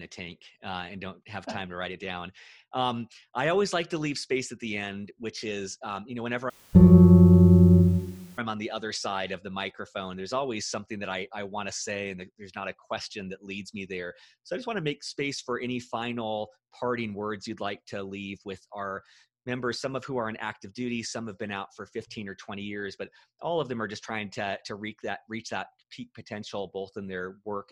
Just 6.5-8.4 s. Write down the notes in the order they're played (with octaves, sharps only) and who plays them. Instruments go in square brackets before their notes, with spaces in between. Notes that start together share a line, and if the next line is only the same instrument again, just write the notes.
[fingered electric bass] F#2 F3 F#3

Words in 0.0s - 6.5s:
a tank uh, and don't have time to write it down. Um, I always like to leave space at the end, which is, um, you know, whenever